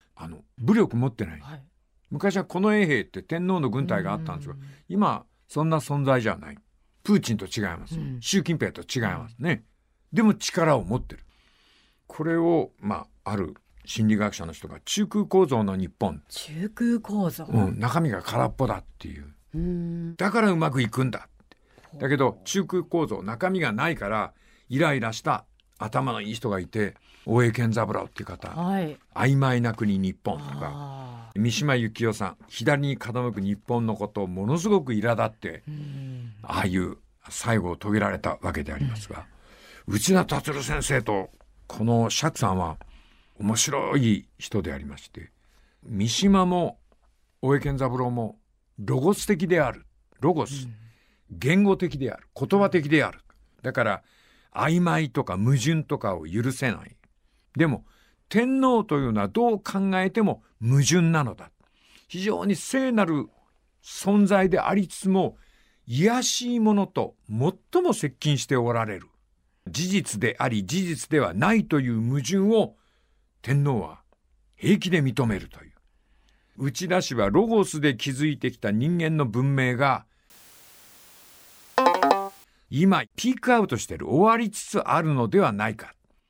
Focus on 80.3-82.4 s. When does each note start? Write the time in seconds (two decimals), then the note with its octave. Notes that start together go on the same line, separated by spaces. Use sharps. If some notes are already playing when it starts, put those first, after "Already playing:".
81.78 C4
81.86 F3
81.94 F#3
82.03 C#3
82.11 G3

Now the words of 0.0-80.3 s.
あの、武力持ってない。はい。昔は近衛兵って天皇の軍隊があったんですが、今、そんな存在じゃない。プーチンと違います。習近平と違いますね。でも力を持ってる。これを、まあ、ある心理学者の人が中空構造の日本、中空構造。うん、中身が空っぽだっていう。だからうまくいくんだ。だけど、中空構造、中身がないから、イライラした頭のいい人がいて、大江健三郎っていう方、はい。曖昧な国日本とか、あ三島由紀夫さん、左に傾く日本のことをものすごく苛立って、ああいう最後を遂げられたわけでありますが、内田達先生とこの釈さんは面白い人でありまして、三島も大江健三郎もロゴス的である。ロゴス。言語的である。言葉的である。だから、曖昧とか矛盾とかを許せない。でも、天皇というのはどう考えても矛盾なのだ。非常に聖なる存在でありつつも、癒しいものと最も接近しておられる。事実であり事実ではないという矛盾を天皇は平気で認めるという。内田氏はロゴスで築いてきた人間の文明が